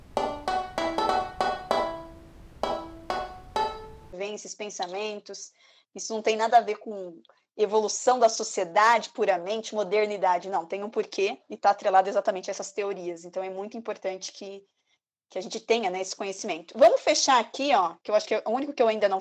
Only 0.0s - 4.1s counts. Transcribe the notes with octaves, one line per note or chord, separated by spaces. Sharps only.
D4
F#4
E4
A4
F#4
F#4
E4
E4
F#4
A4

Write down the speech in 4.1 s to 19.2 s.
vêm esses pensamentos. Isso não tem nada a ver com evolução da sociedade puramente, modernidade. Não, tem um porquê e está atrelado exatamente a essas teorias. Então, é muito importante que, que a gente tenha né, esse conhecimento. Vamos fechar aqui, ó, que eu acho que é o único que eu ainda não